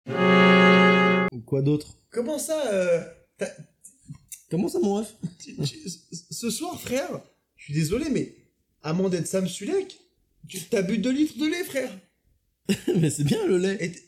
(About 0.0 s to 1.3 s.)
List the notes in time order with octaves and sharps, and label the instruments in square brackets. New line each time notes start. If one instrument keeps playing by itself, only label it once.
[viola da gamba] C3 F#3 G#4